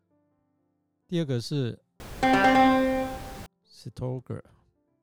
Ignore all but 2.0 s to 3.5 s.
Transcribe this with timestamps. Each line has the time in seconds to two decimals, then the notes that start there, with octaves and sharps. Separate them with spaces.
2.23 C4
2.33 G3
2.44 C4
2.55 C4